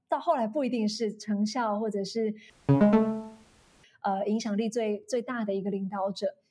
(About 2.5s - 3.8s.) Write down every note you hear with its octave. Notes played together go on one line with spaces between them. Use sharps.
C#3
G#3
A3